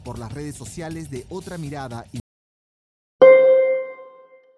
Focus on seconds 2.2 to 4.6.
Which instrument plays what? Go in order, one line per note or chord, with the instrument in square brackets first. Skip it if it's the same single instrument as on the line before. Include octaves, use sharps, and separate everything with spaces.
[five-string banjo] C5